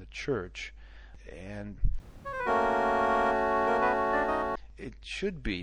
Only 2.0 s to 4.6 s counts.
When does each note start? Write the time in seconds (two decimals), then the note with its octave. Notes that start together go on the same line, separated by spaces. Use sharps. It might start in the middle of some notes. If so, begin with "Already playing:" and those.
2.25 C#5
2.32 C5
2.39 B4
2.46 A3 A#3 C#4 F#4 A#4
3.66 A#3 A#4
3.82 B3 B4
4.12 D4 D5
4.28 D#4 D#5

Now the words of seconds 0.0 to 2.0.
church. And